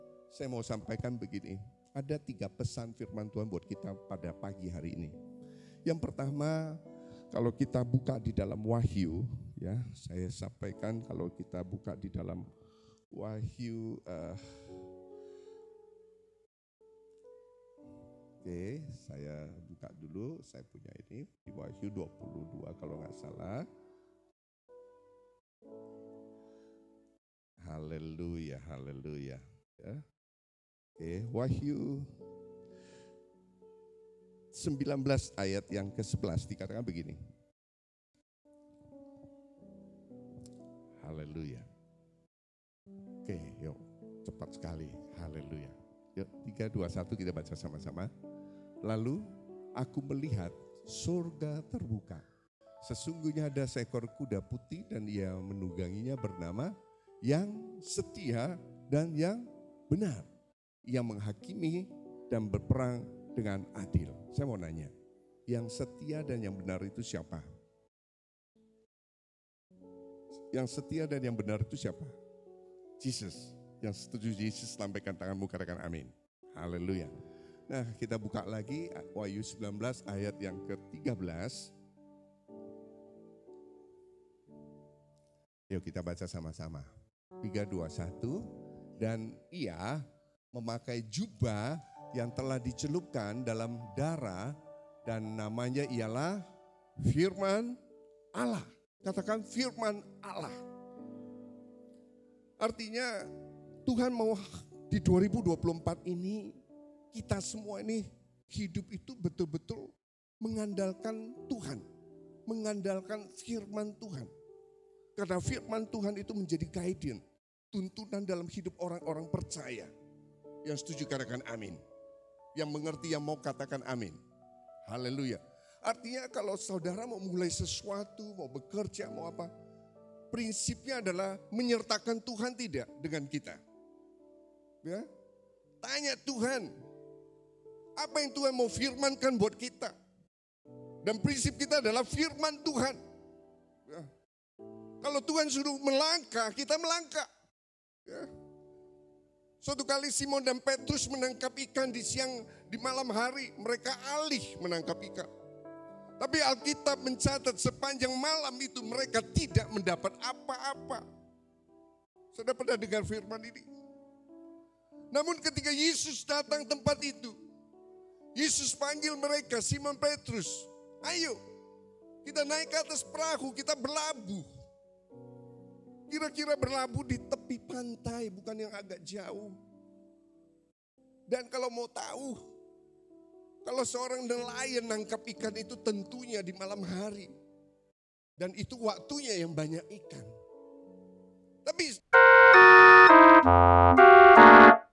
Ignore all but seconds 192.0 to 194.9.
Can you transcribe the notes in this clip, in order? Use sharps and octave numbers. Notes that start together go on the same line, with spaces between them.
A#4 C5 F#5
F#4 A#4 D#6 A6
D#4 E4 C5
F2
F#4 G4 F5
A3 A#3 D4 F#4 G#4 A#4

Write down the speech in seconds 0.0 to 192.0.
saya mau sampaikan begini. Ada tiga pesan firman Tuhan buat kita pada pagi hari ini. Yang pertama, kalau kita buka di dalam Wahyu, ya saya sampaikan kalau kita buka di dalam Wahyu, uh, Oke, saya buka dulu, saya punya ini di Wahyu 22 kalau nggak salah. Haleluya, haleluya. Ya. Oke, Wahyu 19 ayat yang ke-11 dikatakan begini. Haleluya. Oke, yuk cepat sekali. Haleluya. Yuk, 3, 2, 1 kita baca sama-sama. Lalu aku melihat surga terbuka. Sesungguhnya ada seekor kuda putih dan ia menungganginya bernama yang setia dan yang benar. Ia menghakimi dan berperang dengan adil. Saya mau nanya, yang setia dan yang benar itu siapa? Yang setia dan yang benar itu siapa? Jesus. Yang setuju Jesus, lambaikan tanganmu katakan amin. Haleluya. Nah kita buka lagi Wahyu 19 ayat yang ke-13. Yuk kita baca sama-sama. 3, 2, 1. Dan ia memakai jubah yang telah dicelupkan dalam darah dan namanya ialah firman Allah. Katakan firman Allah. Artinya Tuhan mau di 2024 ini kita semua ini hidup itu betul-betul mengandalkan Tuhan, mengandalkan firman Tuhan. Karena firman Tuhan itu menjadi guidance, tuntunan dalam hidup orang-orang percaya. Yang setuju katakan amin. Yang mengerti yang mau katakan amin. Haleluya. Artinya kalau saudara mau mulai sesuatu, mau bekerja, mau apa. Prinsipnya adalah menyertakan Tuhan tidak dengan kita. Ya, Tanya Tuhan, apa yang Tuhan mau firmankan buat kita. Dan prinsip kita adalah firman Tuhan. Ya. Kalau Tuhan suruh melangkah, kita melangkah. Ya. Suatu kali Simon dan Petrus menangkap ikan di siang di malam hari, mereka alih menangkap ikan. Tapi Alkitab mencatat sepanjang malam itu mereka tidak mendapat apa-apa. Sudah pernah dengar firman ini? Namun ketika Yesus datang tempat itu, Yesus panggil mereka, Simon Petrus, ayo kita naik ke atas perahu, kita berlabuh. Kira-kira berlabuh di tepi pantai, bukan yang agak jauh. Dan kalau mau tahu, kalau seorang nelayan nangkap ikan itu tentunya di malam hari. Dan itu waktunya yang banyak ikan. Tapi